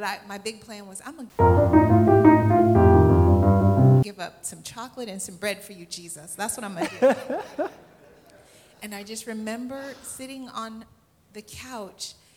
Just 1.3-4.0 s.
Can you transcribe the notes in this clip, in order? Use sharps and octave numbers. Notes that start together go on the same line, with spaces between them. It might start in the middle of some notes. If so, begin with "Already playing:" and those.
F2 A#4
F2 D4
A2 D#4
A2 F4
A2 G4
A2 D#4
A2
F4
A2
F2 G4
D#3
F2
G2
G2
G2
C3